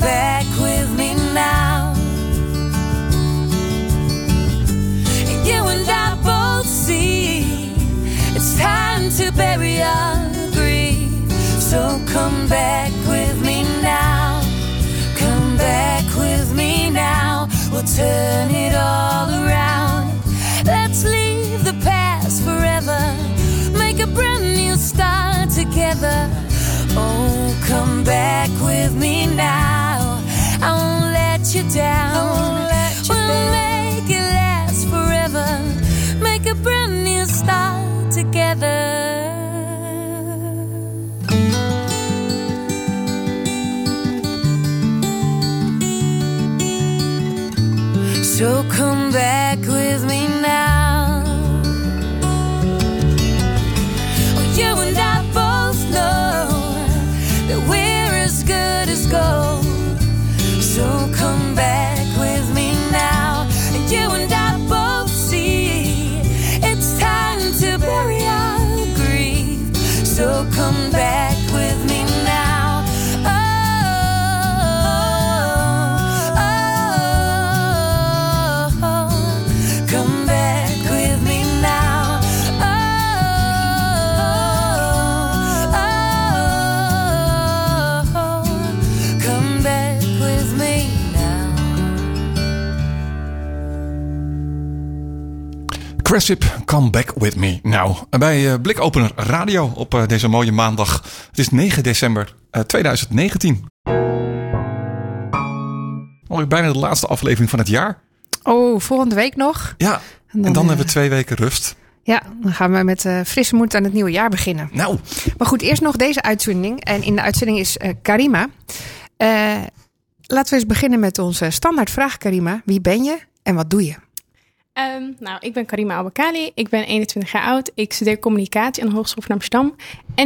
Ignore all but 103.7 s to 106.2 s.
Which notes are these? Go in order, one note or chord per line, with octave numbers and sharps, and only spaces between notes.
D2 B2 E3 A#3 B3
G#2 C4
C#3 A3 C#6 D#6 D7